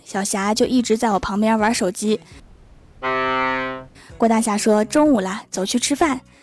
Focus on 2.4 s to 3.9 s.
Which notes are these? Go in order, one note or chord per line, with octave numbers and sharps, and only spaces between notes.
C3